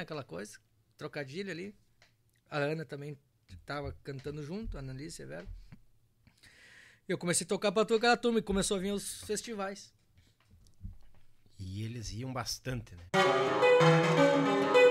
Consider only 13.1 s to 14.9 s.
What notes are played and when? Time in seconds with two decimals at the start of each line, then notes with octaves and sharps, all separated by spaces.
13.14 F#3
13.26 C3
13.47 G#2
13.62 B4
13.80 D#3
14.03 F3
14.17 C#4
14.34 D#2
14.45 G3
14.62 G#2
14.74 B4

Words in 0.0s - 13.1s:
Aquela coisa. Trocadilho ali. A Ana também tava cantando junto, a Annalise Severo. E eu comecei a tocar pra toda aquela turma e começou a vir os festivais. E eles iam bastante, né?